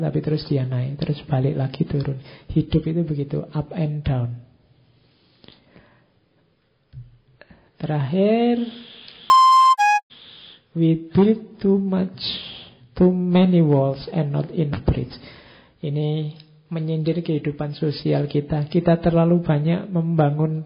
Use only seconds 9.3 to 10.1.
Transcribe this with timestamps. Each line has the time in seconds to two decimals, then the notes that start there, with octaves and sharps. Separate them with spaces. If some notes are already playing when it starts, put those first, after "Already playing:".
Already playing: C6
9.78 G#5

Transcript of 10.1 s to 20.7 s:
we build too much too many walls and not in bridge. Ini menyindir kehidupan sosial kita. Kita terlalu banyak membangun